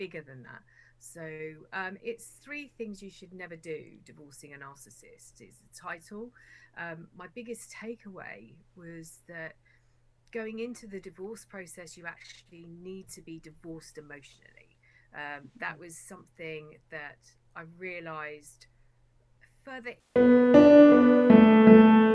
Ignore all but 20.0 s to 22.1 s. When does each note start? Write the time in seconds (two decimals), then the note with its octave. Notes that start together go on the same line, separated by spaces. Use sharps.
20.16 B3
20.54 D4
20.92 B3
21.30 A3
21.67 A3